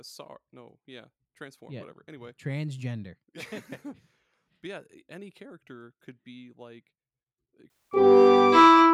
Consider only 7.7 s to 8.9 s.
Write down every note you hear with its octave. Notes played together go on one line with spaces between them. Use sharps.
G2 B3 G4 D6
E4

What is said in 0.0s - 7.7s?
Sar. No, yeah, Transform. Yeah. Whatever. Anyway. Transgender. but yeah, any character could be like it